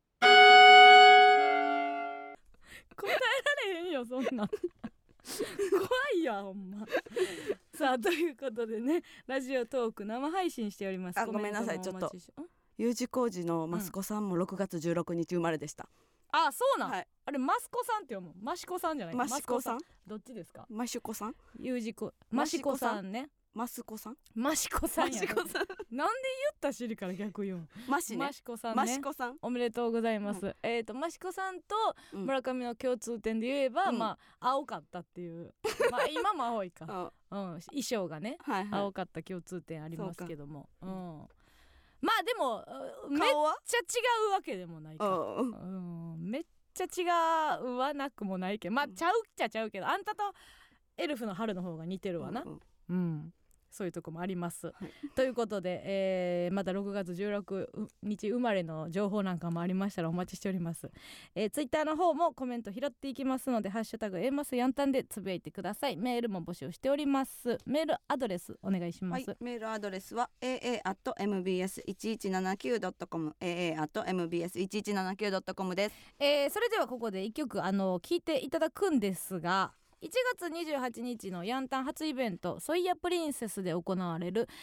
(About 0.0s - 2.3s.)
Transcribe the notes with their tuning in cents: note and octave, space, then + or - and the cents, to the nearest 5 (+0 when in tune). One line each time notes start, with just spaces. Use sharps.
G#4 +0 F#5 +0
D4 -30 F5 -15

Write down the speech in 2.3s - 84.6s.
答えられへんよそんな。ん怖いやほんま。さあということでねラジオトーク生配信しております。あごめんなさい。ちしん U 字工事の息子さんも6月16日生まれでした、あそうなん、はい。あれマスコさんって読む？マシコさんじゃない？マシコさん。どっちですか？マシュコさん。有事コマシコさんね。マスコさん。マシコさんや、ね、マシコさん。なんで言った尻から逆言うん？マシね。マシコさんマねシコさん、おめでとうございます。えっ、とマシコさんとうん。村上の共通点で言えば、うん。まあ青かったっていう、まあ今も青いか、あ。うん、衣装がね、はいはい。青かった共通点ありますけども、うん、まあでもうめっちゃ違うわけでもないか、うんうん、めっちゃ違うはなくもないけど、まあちゃうっちゃちゃうけど、あんたとエルフの春の方が似てるわな。うん。うん、そういうとこもあります。はいということで、えーまた6月16日生まれの情報なんかもありましたらお待ちしております。えー、ツイッターの方もコメント拾っていきますので「ハッシュタグ #A マスヤンタン」でつぶやいてください。メールも募集しております。メールアドレスお願いします。はい、メールアドレスは aa.mbs1179.com aa.mbs1179.com ですえーそれではここで一曲あの聞いていただくんですが1月28日のヤンタン初イベント「ソイヤプリンセス」で行われる